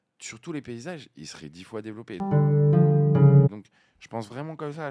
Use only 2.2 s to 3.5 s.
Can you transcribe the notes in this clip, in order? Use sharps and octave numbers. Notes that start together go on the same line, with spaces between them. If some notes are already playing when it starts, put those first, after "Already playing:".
Already playing: G3
D3
F3
C#3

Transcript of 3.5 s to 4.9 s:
Donc, je pense vraiment comme ça.